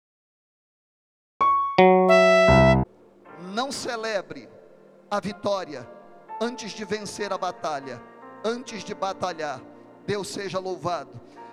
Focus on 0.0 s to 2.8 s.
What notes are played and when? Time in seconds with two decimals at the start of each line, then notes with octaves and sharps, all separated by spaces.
1.41 C#6
1.78 F#3
2.08 E5
2.48 C2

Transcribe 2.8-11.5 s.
não celebre a vitória antes de vencer a batalha, antes de batalhar. Deus seja louvado.